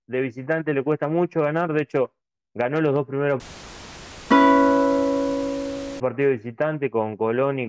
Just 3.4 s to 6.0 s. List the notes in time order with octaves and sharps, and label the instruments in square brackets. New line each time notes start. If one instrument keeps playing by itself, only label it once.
[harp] C#4 E4 B4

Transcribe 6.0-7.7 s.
partidos de visitante con Colón y